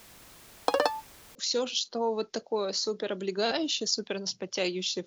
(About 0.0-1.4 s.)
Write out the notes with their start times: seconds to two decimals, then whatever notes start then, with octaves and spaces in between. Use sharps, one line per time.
0.68 G#5
0.74 C#5
0.80 D5
0.86 A5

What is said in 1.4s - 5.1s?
все, что вот такое супер облегающее, супер нас подтягивающее